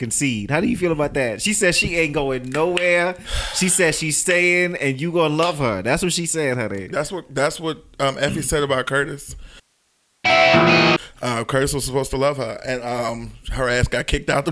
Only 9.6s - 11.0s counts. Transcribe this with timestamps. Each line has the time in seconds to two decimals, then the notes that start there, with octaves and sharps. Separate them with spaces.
10.25 C4 E4 E5 F#5
10.53 A#1 A#2 E3
10.67 F#3 D#5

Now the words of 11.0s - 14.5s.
Uh, Curtis was supposed to love her, and um, her ass got kicked out the